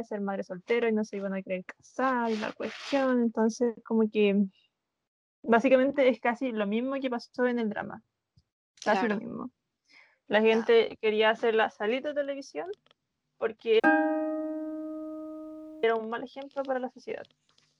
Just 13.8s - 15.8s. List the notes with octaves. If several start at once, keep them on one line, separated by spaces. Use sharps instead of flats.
D4 D#4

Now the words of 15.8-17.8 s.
era un mal ejemplo para la sociedad.